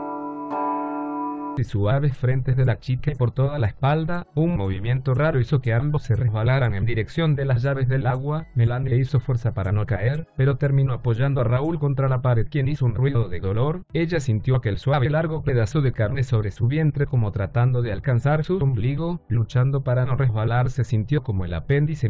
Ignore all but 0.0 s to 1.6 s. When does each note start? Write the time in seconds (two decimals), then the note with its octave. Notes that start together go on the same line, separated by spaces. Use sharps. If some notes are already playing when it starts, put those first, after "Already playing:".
Already playing: D3 G3 E4
0.50 D3 G3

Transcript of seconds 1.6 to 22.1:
y suaves frentes de la chica y por toda la espalda. Un movimiento raro hizo que ambos se resbalaran en dirección de las llaves del agua. Melania hizo fuerza para no caer, pero terminó apoyando a Raúl contra la pared quien hizo un ruido de dolor, ella sintió aquel suave largo pedazo de carne sobre su vientre como tratando de alcanzar su ombligo, luchando para no resbalarse sintió como el apéndice